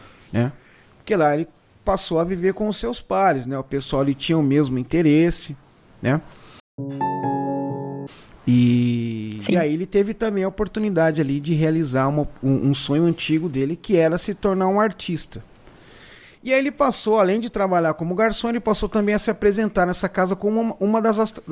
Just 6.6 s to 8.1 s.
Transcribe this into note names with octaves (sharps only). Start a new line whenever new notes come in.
C#3
F#3 A5
C#3 G#5
C#4
C#3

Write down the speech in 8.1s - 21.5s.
E, e aí ele teve também a oportunidade ali de realizar uma- um, um sonho antigo dele, que era se tornar um artista. E aí ele passou, além de trabalhar como garçom, ele passou também a se apresentar nessa casa como uma, uma das,